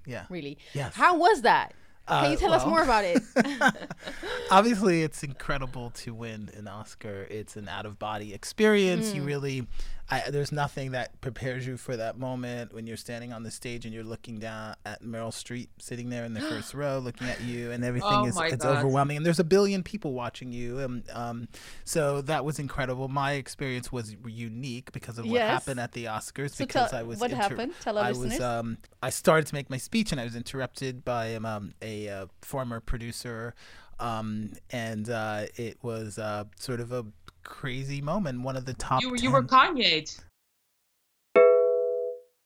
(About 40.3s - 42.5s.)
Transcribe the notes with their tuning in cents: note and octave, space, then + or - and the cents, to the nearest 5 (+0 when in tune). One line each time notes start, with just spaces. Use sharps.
G#4 -5 B4 +0 E5 +0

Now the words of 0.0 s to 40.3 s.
Yeah. Really. Yes. How was that? Can Uh, you tell us more about it? obviously it's incredible to win an oscar it's an out of body experience Mm. you really I, there's nothing that prepares you for that moment when you're standing on the stage and you're looking down at meryl streep sitting there in the first row looking at you and everything Oh is it's God. overwhelming and there's a billion people watching you um, um, so that was incredible my experience was unique because of what Yes. happened at the oscars So because tell- i was what happened? Tell our I listeners. was um, I started to make my speech and I was interrupted by um, um, a uh, former producer, um, and uh, it was uh, sort of a crazy moment. One of the top. You were you were Kanye.